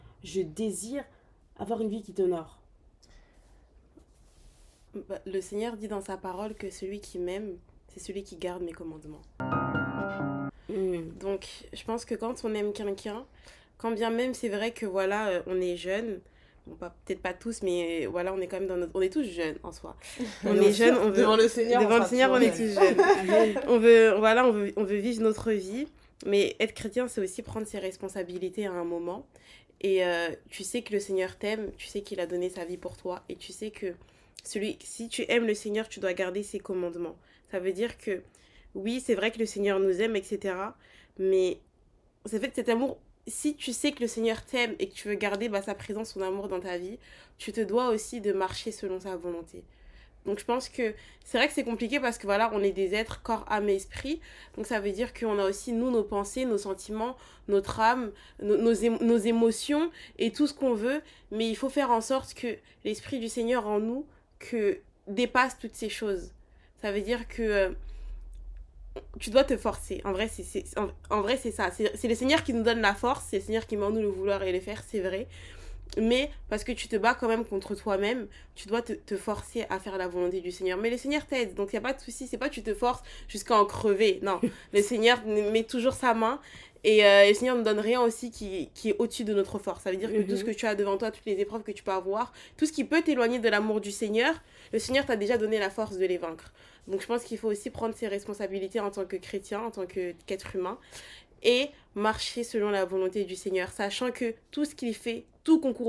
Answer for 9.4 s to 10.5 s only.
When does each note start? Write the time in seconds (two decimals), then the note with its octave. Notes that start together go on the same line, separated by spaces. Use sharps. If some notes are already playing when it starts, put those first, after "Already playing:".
Already playing: C3 G3 F6
9.52 C#2 D#6
9.74 C#2 F6
9.98 G3
10.20 C#3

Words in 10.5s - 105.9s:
Mm. Donc, je pense que quand on aime quelqu'un, quand bien même c'est vrai que voilà, euh, on est jeune, bon, peut-être pas tous, mais voilà, on est quand même dans notre... On est tous jeunes en soi. On est jeunes, on veut... Devant le Seigneur, devant le Seigneur on est tous jeunes. on veut, voilà, on veut, on veut vivre notre vie. Mais être chrétien, c'est aussi prendre ses responsabilités à un moment. Et euh, tu sais que le Seigneur t'aime, tu sais qu'il a donné sa vie pour toi, et tu sais que celui, si tu aimes le Seigneur, tu dois garder ses commandements. Ça veut dire que, oui, c'est vrai que le Seigneur nous aime, etc. Mais ça fait que cet amour, si tu sais que le Seigneur t'aime et que tu veux garder bah, sa présence, son amour dans ta vie, tu te dois aussi de marcher selon sa volonté. Donc je pense que c'est vrai que c'est compliqué parce que voilà, on est des êtres corps, âme et esprit. Donc ça veut dire qu'on a aussi nous nos pensées, nos sentiments, notre âme, nos, nos, émotions et tout ce qu'on veut. Mais il faut faire en sorte que l'esprit du Seigneur en nous que dépasse toutes ces choses. Ça veut dire que euh, tu dois te forcer. En vrai, c'est en, en, vrai c'est ça. C'est le Seigneur qui nous donne la force, c'est le Seigneur qui met en nous le vouloir et le faire, c'est vrai. Mais parce que tu te bats quand même contre toi-même, tu dois te, te, forcer à faire la volonté du Seigneur. Mais le Seigneur t'aide, donc il n'y a pas de souci. C'est pas tu te forces jusqu'à en crever. Non, le Seigneur met toujours sa main et euh, le Seigneur ne donne rien aussi qui, qui est au-dessus de notre force. Ça veut dire que tout ce mhm. que tu as devant toi, toutes les épreuves que tu peux avoir, tout ce qui peut t'éloigner de l'amour du Seigneur, le Seigneur t'a déjà donné la force de les vaincre. Donc je pense qu'il faut aussi prendre ses responsabilités en tant que chrétien, en tant qu'être humain, et marcher selon la volonté du Seigneur, sachant que tout ce qu'il fait, tout concourt